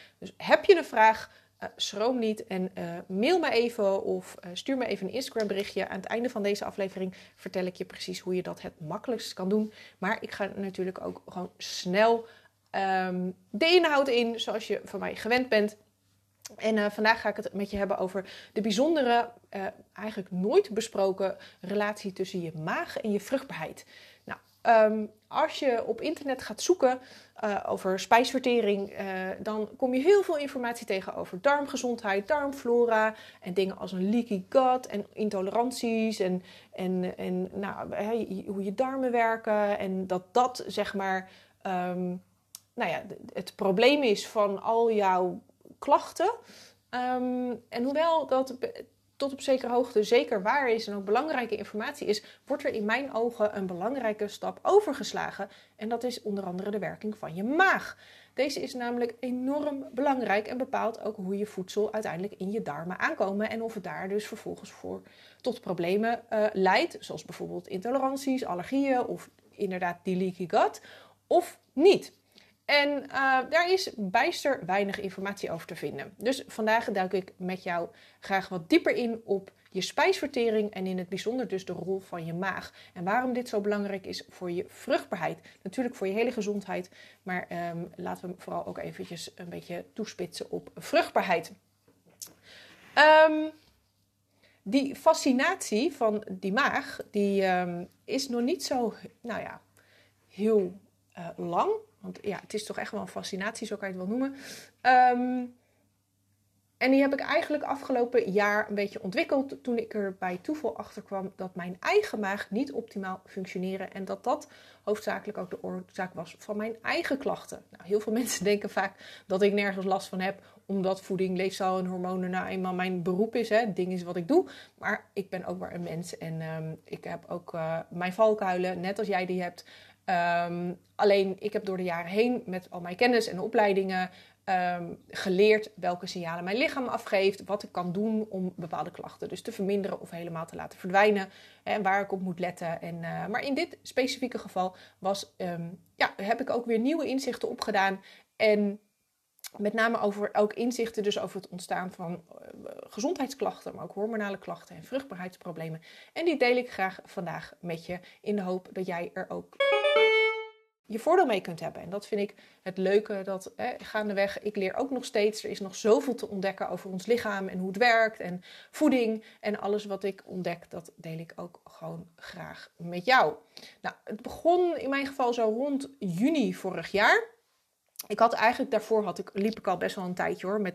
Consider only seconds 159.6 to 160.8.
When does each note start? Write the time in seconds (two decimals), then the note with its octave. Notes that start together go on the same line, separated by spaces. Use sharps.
159.61 C#5
159.72 G#4
159.84 D5
159.96 A4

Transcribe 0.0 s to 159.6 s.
Dus heb je een vraag? Uh, schroom niet en uh, mail me even of uh, stuur me even een Instagram berichtje. Aan het einde van deze aflevering vertel ik je precies hoe je dat het makkelijkst kan doen. Maar ik ga natuurlijk ook gewoon snel um, de inhoud in, zoals je van mij gewend bent. En vandaag ga ik het met je hebben over de bijzondere, eigenlijk nooit besproken relatie tussen je maag en je vruchtbaarheid. Nou, Um, als je op internet gaat zoeken uh, over spijsvertering, uh, dan kom je heel veel informatie tegen over darmgezondheid, darmflora en dingen als een leaky gut en intoleranties en, en, en nou, hoe je darmen werken en dat dat zeg maar um, nou ja, het probleem is van al jouw klachten. Um, en hoewel dat tot op zekere hoogte zeker waar is en ook belangrijke informatie is, wordt er in mijn ogen een belangrijke stap overgeslagen. En dat is onder andere de werking van je maag. Deze is namelijk enorm belangrijk en bepaalt ook hoe je voedsel uiteindelijk in je darmen aankomen en of het daar dus vervolgens voor tot problemen uh, leidt, zoals bijvoorbeeld intoleranties, allergieën of inderdaad die leaky gut, of niet. En uh, daar is bijster weinig informatie over te vinden. Dus vandaag duik ik met jou graag wat dieper in op je spijsvertering en in het bijzonder dus de rol van je maag. En waarom dit zo belangrijk is voor je vruchtbaarheid. Natuurlijk voor je hele gezondheid, maar um, laten we vooral ook eventjes een beetje toespitsen op vruchtbaarheid. Um, die fascinatie van die maag, die um, is nog niet zo, nou ja, heel uh, lang. Want ja, het is toch echt wel een fascinatie, zo kan je het wel noemen. Um, en die heb ik eigenlijk afgelopen jaar een beetje ontwikkeld toen ik er bij toeval achter kwam dat mijn eigen maag niet optimaal functioneerde. En dat dat hoofdzakelijk ook de oorzaak was van mijn eigen klachten. Nou, heel veel mensen denken vaak dat ik nergens last van heb, omdat voeding, leefstijl en hormonen nou eenmaal mijn beroep is. Hè. Het ding is wat ik doe. Maar ik ben ook maar een mens en um, ik heb ook uh, mijn valkuilen, net als jij die hebt. Um, alleen ik heb door de jaren heen met al mijn kennis en opleidingen um, geleerd welke signalen mijn lichaam afgeeft, wat ik kan doen om bepaalde klachten dus te verminderen of helemaal te laten verdwijnen en waar ik op moet letten. En, uh, maar in dit specifieke geval was, um, ja, heb ik ook weer nieuwe inzichten opgedaan en met name over ook inzichten dus over het ontstaan van uh, gezondheidsklachten, maar ook hormonale klachten en vruchtbaarheidsproblemen. En die deel ik graag vandaag met je in de hoop dat jij er ook